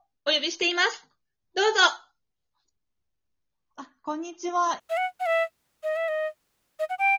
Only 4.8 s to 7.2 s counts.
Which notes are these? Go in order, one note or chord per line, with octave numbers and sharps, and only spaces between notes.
E5
F#5
F#5
E5
D#5
E5
D#5
D#5
F#5
G5